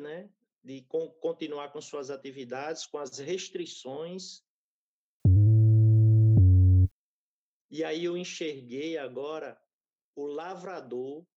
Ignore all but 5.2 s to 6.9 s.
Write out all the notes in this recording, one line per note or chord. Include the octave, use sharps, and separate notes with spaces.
F#2
G#2
A2
F#2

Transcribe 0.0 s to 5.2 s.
né, de continuar com suas atividades, com as restrições.